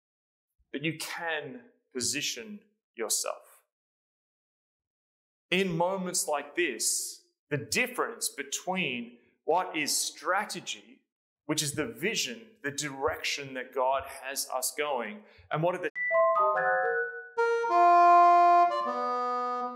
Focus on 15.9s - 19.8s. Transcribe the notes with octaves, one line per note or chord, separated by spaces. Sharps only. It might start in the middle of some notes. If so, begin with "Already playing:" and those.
B6
E5 C6
G4 D#5 A5 C6 D#6
C5 F#5 E6 F#6 G#6 A6
A#4 F#6
A#4
F4
D5
B3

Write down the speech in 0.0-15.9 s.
but you can position yourself. In moments like this, the difference between what is strategy, which is the vision, the direction that God has us going, and what are the